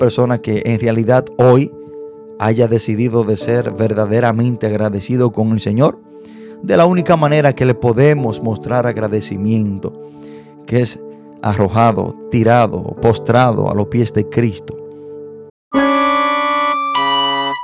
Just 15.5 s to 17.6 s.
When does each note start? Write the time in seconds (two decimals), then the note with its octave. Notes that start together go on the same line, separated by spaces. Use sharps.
15.74 C#4 D4 B5 C#6 D6 G#6
16.95 C#3 B5